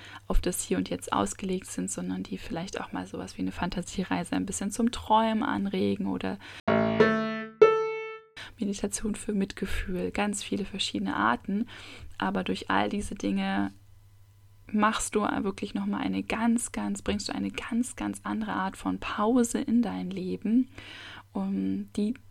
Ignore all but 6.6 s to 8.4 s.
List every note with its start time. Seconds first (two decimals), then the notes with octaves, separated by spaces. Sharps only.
6.68 A1
7.00 A3
7.62 A4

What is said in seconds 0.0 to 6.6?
auf das Hier und Jetzt ausgelegt sind, sondern die vielleicht auch mal sowas wie eine Fantasiereise ein bisschen zum Träumen anregen oder